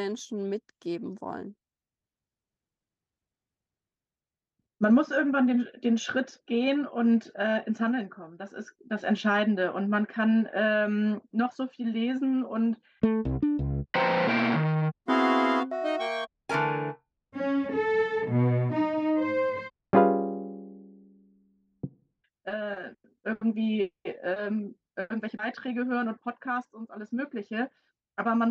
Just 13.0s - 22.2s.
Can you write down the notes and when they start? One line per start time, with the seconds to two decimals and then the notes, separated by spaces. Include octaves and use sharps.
13.03 A3
13.25 C2
13.42 D4
13.59 C#2
13.95 F3 B4 C5 G5 A#5
14.27 B2 A#3 E4 A4 G5
14.55 D#3
15.08 B3 C4 E4 F#4 G#4 F5 C6
15.71 F#4 E5
15.84 D#4 D#5
16.00 A#3 G5 C#6
16.49 D3 E3 A3 A#4 G#5
17.35 C#4
17.74 A4
18.28 B2
18.73 D#4
19.19 C5
19.93 G3 C#4 F4 G#4 B4 F5